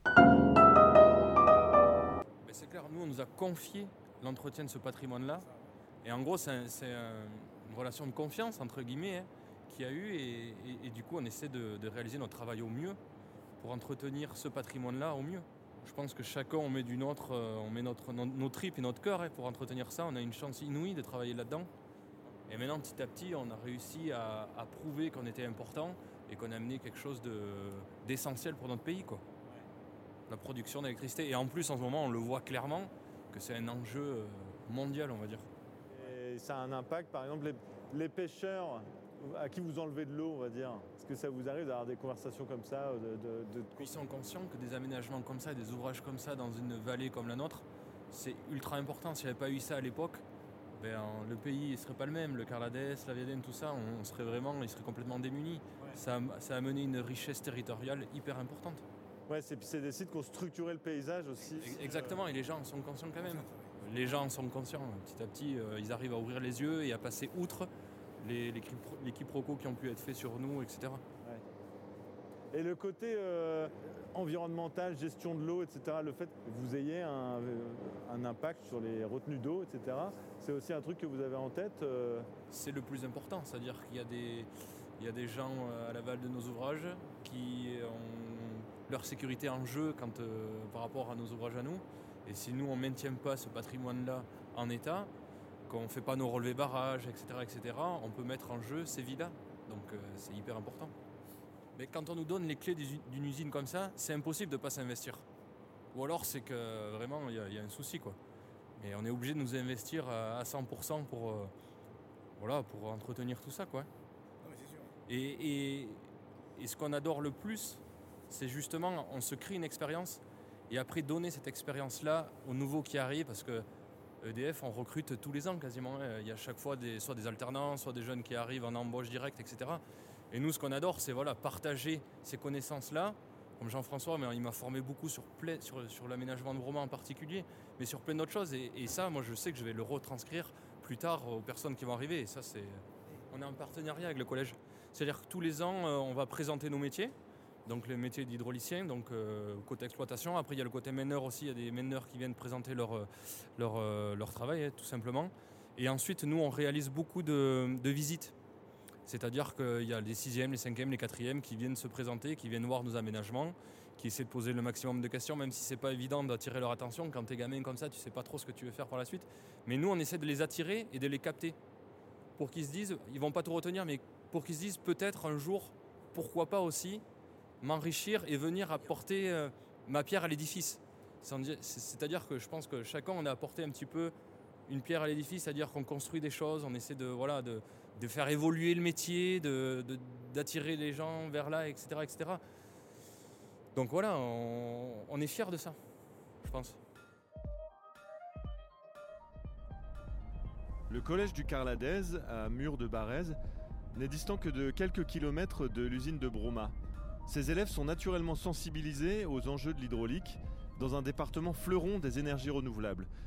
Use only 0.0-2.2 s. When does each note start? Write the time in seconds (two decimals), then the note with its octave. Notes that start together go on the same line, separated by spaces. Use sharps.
0.06 F#6
0.17 E1 D2 C#3 F#3 A#3 F5 F6
0.56 E5 E6
0.76 D#5 D#6
0.95 D#5 D#6
1.36 D6
1.47 D#5 D#6
1.73 D5 D6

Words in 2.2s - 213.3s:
C'est- clair, nous, on nous a confié l'entretien de ce patrimoine-là. Et en gros, c'est un- c'est un- une relation de confiance, entre guillemets, hein, qu'il y a eu. Et, du coup, on essaie de, réaliser notre travail au mieux pour entretenir ce patrimoine-là au mieux. Je pense que chacun, on met euh, on met notre, nos tripes et notre cœur hein, pour entretenir ça. On a une chance inouïe de travailler là-dedans. Et maintenant, petit à petit, on a réussi à, à prouver qu'on était important et qu'on a amené quelque chose de- d'essentiel pour notre pays. Quoi la production d'électricité. Et en plus, en ce moment, on le voit clairement que c'est un enjeu euh, mondial, on va dire. Et ça a un impact, par exemple, les, les pêcheurs à qui vous enlevez de l'eau, on va dire. Est-ce que ça vous arrive d'avoir des conversations comme ça de, de- de- Ils sont conscients que des aménagements comme ça, des ouvrages comme ça dans une vallée comme la nôtre, c'est ultra important. S'il n'y avait pas eu ça à l'époque, ben, le pays ne serait pas le même. Le Carladès, la Viadène, tout ça, on serait vraiment, il serait complètement démunis. Ça, a- ça a amené une richesse territoriale hyper importante. Ouais, c'est des sites qui ont structuré le paysage aussi. Ex- Exactement, et les gens en sont conscients quand même. Les gens en sont conscients. Petit à petit, euh, ils arrivent à ouvrir les yeux et à passer outre les, les quiproquos qui ont pu être faits sur nous, etc. Et le côté euh, environnemental, gestion de l'eau, etc., le fait que vous ayez un, euh, impact sur les retenues d'eau, etc., c'est aussi un truc que vous avez en tête. euh, C'est le plus important, c'est-à-dire qu'il y a des, gens à l'aval de nos ouvrages qui ont leur sécurité en jeu par rapport à nos ouvrages à nous. Et si nous, on ne maintient pas ce patrimoine-là en état, qu'on ne fait pas nos relevés barrages, etc., etc., on peut mettre en jeu ces vies-là. Donc c'est hyper important. Mais quand on nous donne les clés d'une usine comme ça, c'est impossible de ne pas s'investir. Ou alors c'est que vraiment il y, a- il y a un souci. quoi. Mais on est obligé de nous investir à à 100% pour, euh, voilà, pour entretenir tout ça. Quoi. Et, et- et ce qu'on adore le plus, c'est justement, on se crée une expérience et après donner cette expérience-là aux nouveaux qui arrivent parce que EDF, on recrute tous les ans quasiment. hein. Il y a chaque fois des, soit des alternants, soit des jeunes qui arrivent en embauche directe, etc. Et nous, ce qu'on adore, c'est voilà, partager ces connaissances-là. Comme Jean-François, mais il m'a formé beaucoup sur, l'aménagement de romans en particulier, mais sur plein d'autres choses. Et, ça, moi, je sais que je vais le retranscrire plus tard aux personnes qui vont arriver. Et ça, c'est. On est en partenariat avec le collège. C'est-à-dire que tous les ans, euh, on va présenter nos métiers. Donc le métier d'hydraulicien, donc euh, côté exploitation. Après, il y a le côté meneur aussi. Il y a des meneurs qui viennent présenter leur, euh, leur, leur travail, hein, tout simplement. Et ensuite, nous, on réalise beaucoup de visites. C'est-à-dire qu'il y a les sixièmes, les cinquièmes, les quatrièmes qui viennent se présenter, qui viennent voir nos aménagements, qui essaient de poser le maximum de questions, même si c'est pas évident d'attirer leur attention. Quand t'es gamin comme ça, tu sais pas trop ce que tu veux faire par la suite. Mais nous, on essaie de les attirer et de les capter pour qu'ils se disent, ils vont pas tout retenir, mais pour qu'ils se disent peut-être un jour, pourquoi pas aussi m'enrichir et venir apporter euh, ma pierre à l'édifice. C'est-à-dire que je pense que chacun on a apporté un petit peu une pierre à l'édifice, c'est-à-dire qu'on construit des choses, on essaie de voilà de, faire évoluer le métier, d'attirer les gens vers là, etc., etc. Donc voilà, on, on est fiers de ça, je pense. Le collège du Carladez, à Mur de Barèze, n'est distant que de quelques kilomètres de l'usine de Broma. Ses élèves sont naturellement sensibilisés aux enjeux de l'hydraulique dans un département fleuron des énergies renouvelables.